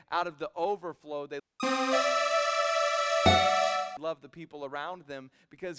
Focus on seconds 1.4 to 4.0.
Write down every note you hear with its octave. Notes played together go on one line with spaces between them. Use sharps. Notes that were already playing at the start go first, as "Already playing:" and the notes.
C4 D#6
D5 E5 E6
F#5